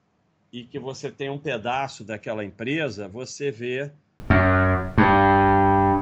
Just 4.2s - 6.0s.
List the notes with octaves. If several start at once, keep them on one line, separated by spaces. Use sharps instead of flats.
F#2
G2